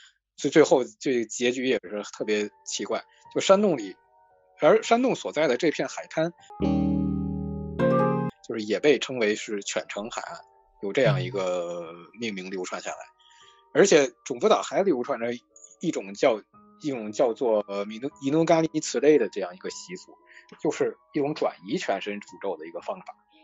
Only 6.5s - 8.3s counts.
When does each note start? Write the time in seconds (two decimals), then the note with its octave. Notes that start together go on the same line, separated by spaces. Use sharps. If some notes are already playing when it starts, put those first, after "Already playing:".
Already playing: G#4
6.60 D#2 D#3 G3 C#4 G4
7.79 C#3 F3 A#3 C5
7.90 G4
7.99 G#4